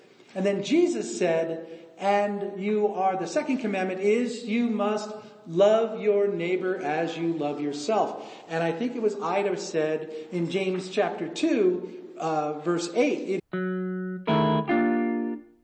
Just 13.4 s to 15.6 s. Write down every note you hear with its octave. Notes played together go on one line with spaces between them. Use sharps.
F#3
D3 D#3 A3 E4 G#4 A#4
A#3 D4 F4 G4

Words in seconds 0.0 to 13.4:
And then Jesus said, and you are, the second commandment is you must love your neighbor as you love yourself. And I think it was Ida said in James chapter 2, uh, verse 8, it